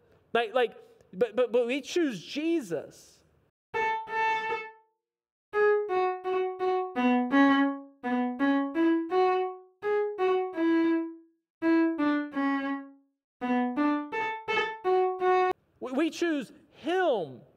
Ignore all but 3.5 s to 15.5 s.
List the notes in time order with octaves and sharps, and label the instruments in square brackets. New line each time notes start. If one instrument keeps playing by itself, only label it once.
[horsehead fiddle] A4
A4
G#4
F#4
F#4
F#4
B3
C#4
B3
C#4
E4
F#4
G#4
F#4
E4
E4
D4
C#4
B3
D4
A4
A4
F#4
F#4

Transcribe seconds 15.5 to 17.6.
We choose Him